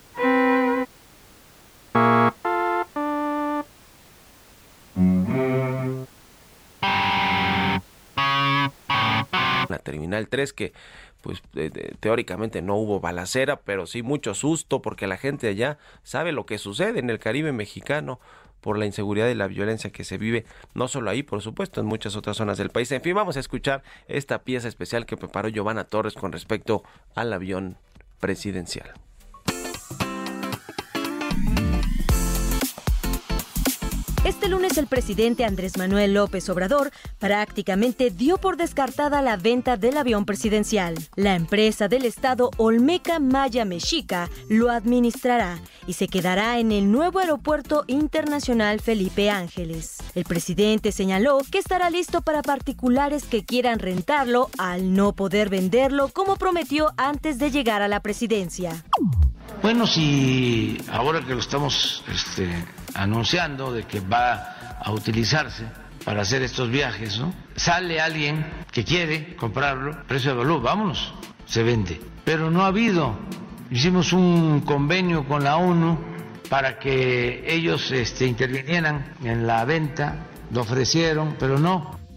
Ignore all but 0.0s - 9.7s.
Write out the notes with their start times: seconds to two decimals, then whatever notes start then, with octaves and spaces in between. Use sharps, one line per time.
0.17 C4 B4
1.95 A#2 A#3 G#4 E5 C#6
2.45 F4 A4
2.96 D4
4.95 F#2
5.26 C3
6.83 F#2 G3
8.18 C#3
8.90 A2 C#3
9.33 C3 F#3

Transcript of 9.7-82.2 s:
la Terminal 3, que pues teóricamente no hubo balacera, pero sí mucho susto porque la gente allá sabe lo que sucede en el Caribe mexicano por la inseguridad y la violencia que se vive, no solo ahí, por supuesto, en muchas otras zonas del país. En fin, vamos a escuchar esta pieza especial que preparó Giovanna Torres con respecto al avión presidencial. Lunes el presidente Andrés Manuel López Obrador prácticamente dio por descartada la venta del avión presidencial. La empresa del estado Olmeca Maya Mexica lo administrará y se quedará en el nuevo aeropuerto internacional Felipe Ángeles. El presidente señaló que estará listo para particulares que quieran rentarlo al no poder venderlo como prometió antes de llegar a la presidencia. Bueno, si ahora que lo estamos este, anunciando de que va a utilizarse para hacer estos viajes, ¿no? Sale alguien que quiere comprarlo, precio de valor, vámonos, se vende. Pero no ha habido. Hicimos un convenio con la ONU para que ellos este, intervinieran en la venta, lo ofrecieron, pero no.